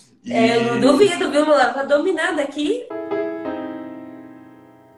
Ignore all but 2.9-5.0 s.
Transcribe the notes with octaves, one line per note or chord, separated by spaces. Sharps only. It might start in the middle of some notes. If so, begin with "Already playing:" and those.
Already playing: E4 G#4 A4
E4 G#4
C4 D#4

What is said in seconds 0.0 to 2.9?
E... É, eu não duvido, viu, Mulano? Tá dominando aqui.